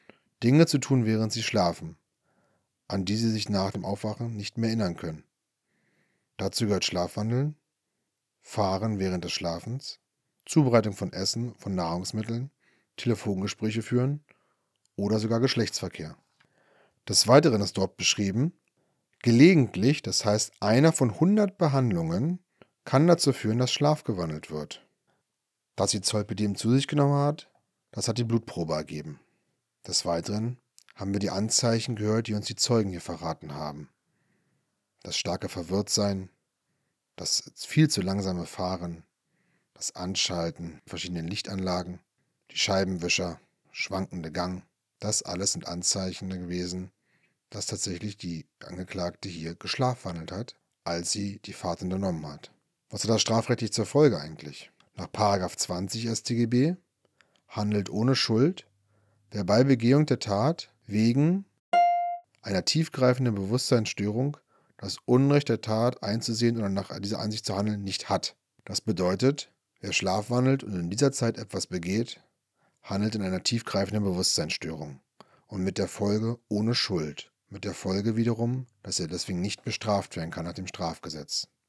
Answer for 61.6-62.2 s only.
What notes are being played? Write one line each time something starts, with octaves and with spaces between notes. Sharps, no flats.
F5